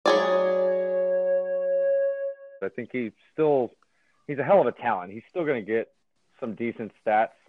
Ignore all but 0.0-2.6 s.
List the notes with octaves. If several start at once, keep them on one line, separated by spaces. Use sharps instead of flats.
F#3 G#4 C#5 D5